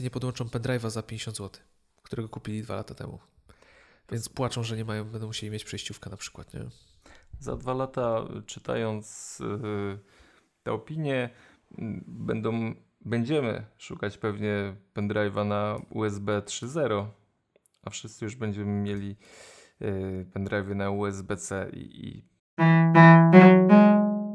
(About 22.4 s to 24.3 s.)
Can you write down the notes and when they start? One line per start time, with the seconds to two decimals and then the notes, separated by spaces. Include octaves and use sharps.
22.59 E3
22.95 E3
23.33 F#3
23.69 G#3